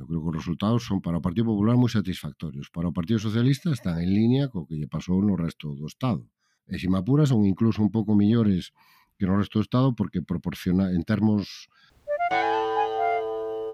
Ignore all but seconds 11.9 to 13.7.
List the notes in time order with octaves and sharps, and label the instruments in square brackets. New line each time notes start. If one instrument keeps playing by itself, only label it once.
[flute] D5
F5
[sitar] A2 [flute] F#5
[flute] G#5
A5
G#5
F5